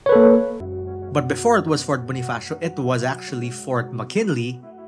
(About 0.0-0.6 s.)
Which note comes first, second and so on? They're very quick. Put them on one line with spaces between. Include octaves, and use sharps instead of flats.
C#5 B4 A4 A#3